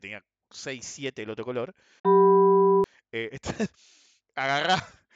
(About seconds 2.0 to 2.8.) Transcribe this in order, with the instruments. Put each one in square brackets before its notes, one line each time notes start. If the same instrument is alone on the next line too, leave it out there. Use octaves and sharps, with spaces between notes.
[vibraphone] F#3 G4 B5